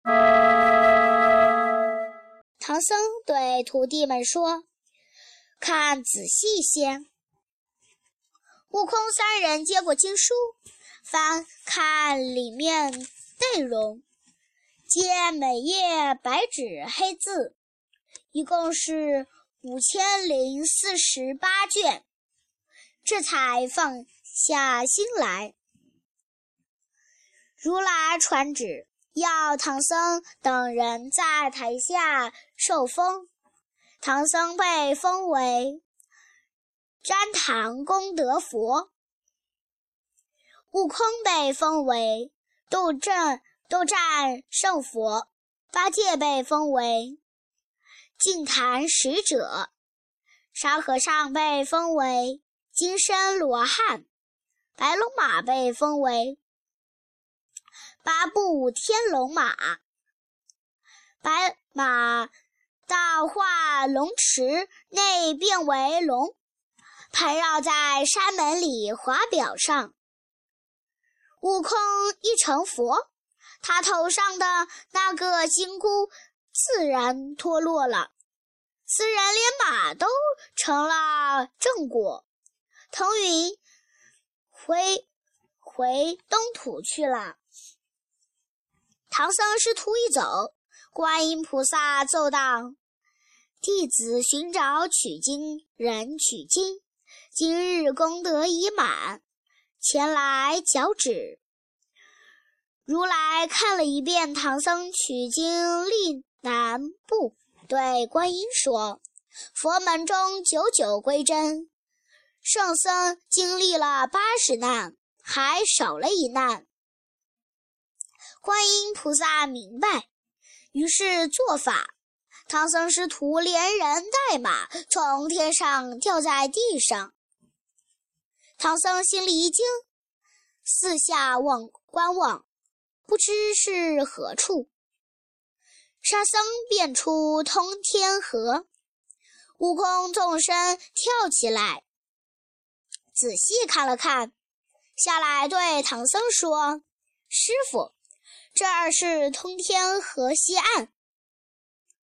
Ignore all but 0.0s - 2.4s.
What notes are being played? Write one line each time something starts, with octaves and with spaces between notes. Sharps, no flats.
A3 A#3 G#4 E5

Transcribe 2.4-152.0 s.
唐僧对徒弟们说：“看仔细些。”悟空三人接过经书，翻看里面内容，见每页白纸黑字，一共是五千零四十八卷，这才放下心来。如来传旨，要唐僧等人在台下受封。唐僧被封为旃檀功德佛，悟空被封为斗战斗战胜佛，八戒被封为净坛使者，沙和尚被封为金身罗汉，白龙马被封为八部天龙马，白马。到化龙池内变为龙，盘绕在山门里华表上。悟空一成佛，他头上的那个金箍自然脱落了，此人连马都成了正果。腾云回回东土去了。唐僧师徒一走，观音菩萨奏道。弟子寻找取经人取经，今日功德已满，前来脚趾。如来看了一遍唐僧取经历难部，对观音说：“佛门中九九归真，圣僧经历了八十难，还少了一难。”观音菩萨明白，于是做法。唐僧师徒连人带马从天上掉在地上，唐僧心里一惊，四下望观望，不知是何处。沙僧变出通天河，悟空纵身跳起来，仔细看了看，下来对唐僧说：“师傅，这儿是通天河西岸。”